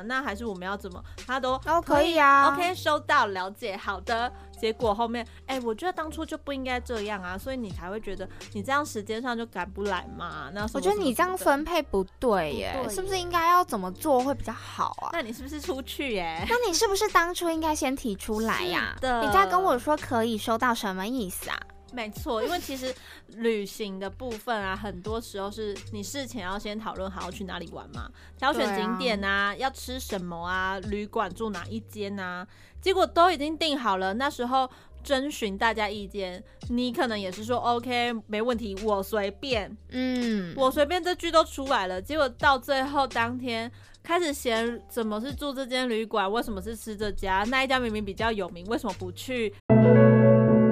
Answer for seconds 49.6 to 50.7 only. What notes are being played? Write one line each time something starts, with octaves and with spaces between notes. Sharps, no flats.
B2 A3 E5
B4
C#5
C#5
B2 A3